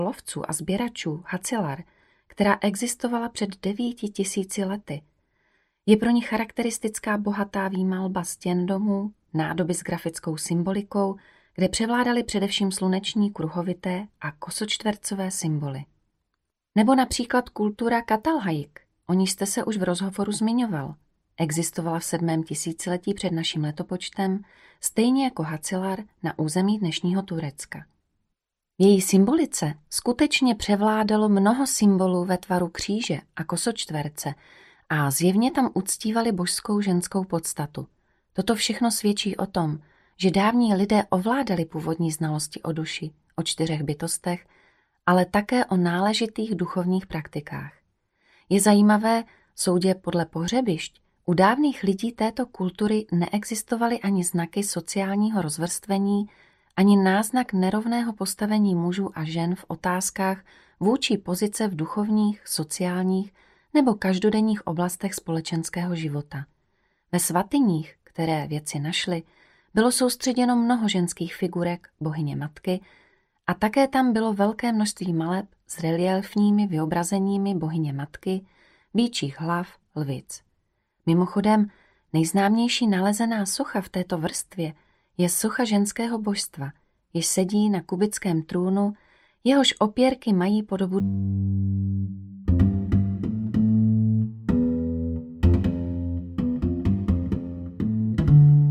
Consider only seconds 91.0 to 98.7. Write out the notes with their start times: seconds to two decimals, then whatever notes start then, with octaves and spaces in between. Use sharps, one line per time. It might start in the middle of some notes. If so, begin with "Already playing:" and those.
Already playing: G2
92.48 F2
92.59 G2
92.92 G2
93.23 A2
93.54 A2
94.49 E2
95.43 F2
95.54 G2
95.64 F2
96.38 E2
96.62 F2
96.85 G2
97.08 F2
97.32 F2
97.80 A2
98.18 E3
98.28 D3